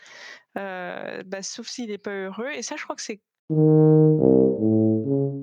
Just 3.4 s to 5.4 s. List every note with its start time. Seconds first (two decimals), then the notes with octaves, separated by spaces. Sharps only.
3.50 D#3
4.19 C2
4.58 A2
5.04 C#3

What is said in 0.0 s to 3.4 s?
Bah, sauf s'il n'est pas heureux. Et ça, je crois que c'est.